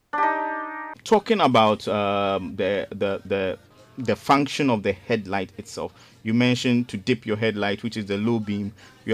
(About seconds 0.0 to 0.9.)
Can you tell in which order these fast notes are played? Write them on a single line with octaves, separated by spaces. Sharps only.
D4 G4 D#4